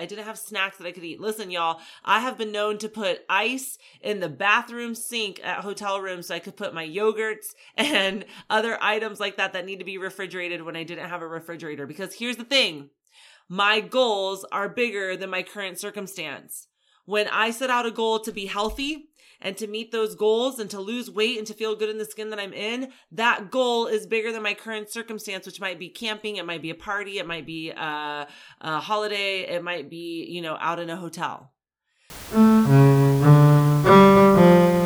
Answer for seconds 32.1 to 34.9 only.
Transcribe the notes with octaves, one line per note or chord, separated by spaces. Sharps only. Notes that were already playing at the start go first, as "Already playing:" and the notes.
A3
C#3
D3
G3
F3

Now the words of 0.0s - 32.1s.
I didn't have snacks that I could eat. Listen, y'all, I have been known to put ice in the bathroom sink at hotel rooms so I could put my yogurts and other items like that that need to be refrigerated when I didn't have a refrigerator. Because here's the thing. My goals are bigger than my current circumstance. When I set out a goal to be healthy, and to meet those goals and to lose weight and to feel good in the skin that I'm in, that goal is bigger than my current circumstance, which might be camping. It might be a party. It might be a, a holiday. It might be, you know, out in a hotel.